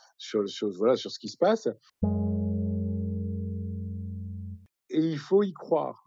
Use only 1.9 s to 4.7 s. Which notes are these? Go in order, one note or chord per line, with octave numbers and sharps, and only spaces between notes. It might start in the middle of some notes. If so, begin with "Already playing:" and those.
F#2 G#3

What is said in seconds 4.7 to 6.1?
et il faut y croire.